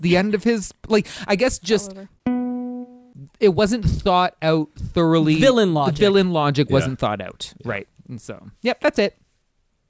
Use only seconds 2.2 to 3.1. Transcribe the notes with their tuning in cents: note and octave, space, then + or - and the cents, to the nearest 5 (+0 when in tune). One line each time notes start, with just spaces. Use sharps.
B3 +0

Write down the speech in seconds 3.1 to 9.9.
it wasn't thought out thoroughly. Villain The logic. villain logic Yeah. wasn't thought out. Right. And so, yep, that's it.